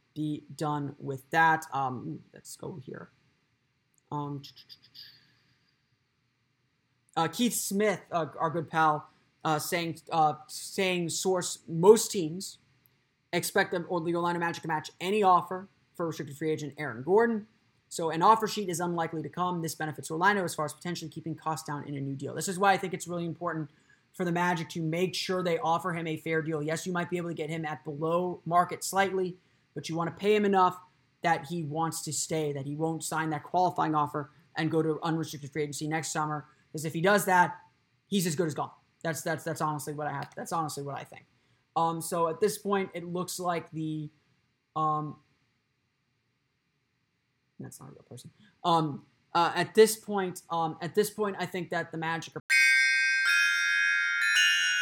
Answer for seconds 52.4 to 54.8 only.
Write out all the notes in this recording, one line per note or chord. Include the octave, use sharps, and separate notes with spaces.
G6 A#6 C7 C#7 D#7
F6 G#6 D#7
A6 D#7
F6 F#6 D#7 F7 F#7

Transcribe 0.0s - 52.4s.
be done with that. Um, let's go here. Um, uh, Keith Smith, uh, our good pal, uh, saying uh, saying source most teams expect the Orlando Magic to match any offer for restricted free agent Aaron Gordon. So an offer sheet is unlikely to come. This benefits Orlando as far as potentially keeping costs down in a new deal. This is why I think it's really important for the Magic to make sure they offer him a fair deal. Yes, you might be able to get him at below market slightly, but you want to pay him enough that he wants to stay, that he won't sign that qualifying offer and go to unrestricted free agency next summer because if he does that, he's as good as gone. That's that's that's honestly what I have. That's honestly what I think. Um, so at this point, it looks like the um, that's not a real person. Um, uh, at this point, um, at this point, I think that the Magic are